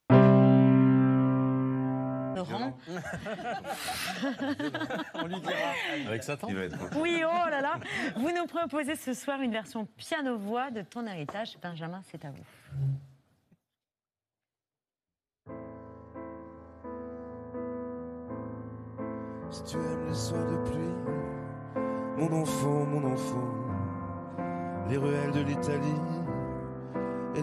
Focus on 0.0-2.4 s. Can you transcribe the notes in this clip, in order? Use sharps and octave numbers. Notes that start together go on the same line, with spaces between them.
C3 G3 C4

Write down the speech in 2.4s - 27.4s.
rang. On lui dira. Avec Satan Oui, oh là là. Vous nous proposez ce soir une version piano-voix de Ton héritage. Benjamin, c'est à vous. Si tu aimes les soirs de pluie, mon enfant, mon enfant, les ruelles de l'Italie et